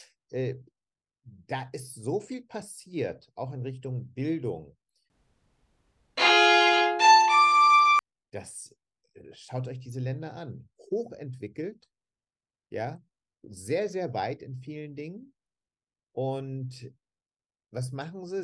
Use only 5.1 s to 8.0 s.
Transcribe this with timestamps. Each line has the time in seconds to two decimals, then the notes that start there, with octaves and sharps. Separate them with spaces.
6.17 F4 G#4
7.00 A5
7.30 D6